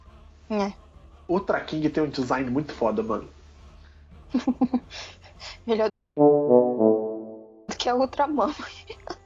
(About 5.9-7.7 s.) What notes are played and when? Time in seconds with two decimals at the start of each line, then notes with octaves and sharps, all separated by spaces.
6.18 D3
6.48 B2
6.78 A2